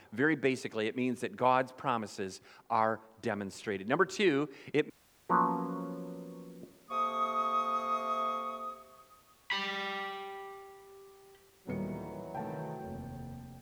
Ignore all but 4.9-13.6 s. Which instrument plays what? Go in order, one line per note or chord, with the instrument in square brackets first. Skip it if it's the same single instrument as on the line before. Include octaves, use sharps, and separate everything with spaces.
[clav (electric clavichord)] F3 F#3 A#3 B3 C#4
[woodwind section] C3 A3 A#3 C#6 D#6
[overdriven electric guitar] G4 B5
[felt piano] D#1 B3 C#7 [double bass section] A#2 D#3 G3 [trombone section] E3 F#3
[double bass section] C3 D#3 A3 [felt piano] G5 A5
[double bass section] F1 D#2